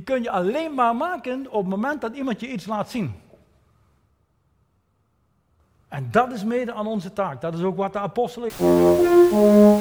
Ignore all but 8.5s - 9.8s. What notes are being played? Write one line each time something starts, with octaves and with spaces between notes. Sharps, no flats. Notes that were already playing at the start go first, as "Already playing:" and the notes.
F2
F4
G#3